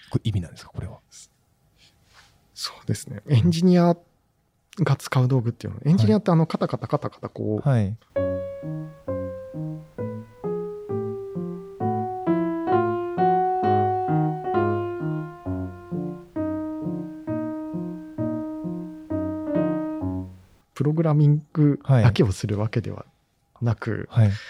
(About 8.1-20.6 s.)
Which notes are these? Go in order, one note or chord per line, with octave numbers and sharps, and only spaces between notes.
F#2 C#5
D#3
F#2 C5
D#3
A2 B4
F3 G#4
A2 G4
F3
A2 F#4
F3 E4
F#4
A2 F4
F3 F#4
G#2 F#4
D#3
F#4
G#2 F4
D#3
F#2
D3 F3
F#2 D#4
D3 F3
A#2 D#4
F3
A#2 D#4
F3
F#2 D#4
D4
D3 F3 D#4
F#2